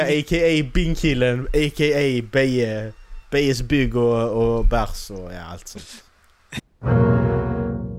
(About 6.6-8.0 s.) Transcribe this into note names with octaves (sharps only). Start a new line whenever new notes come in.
B1 E2 A2 C3 F#3 A#3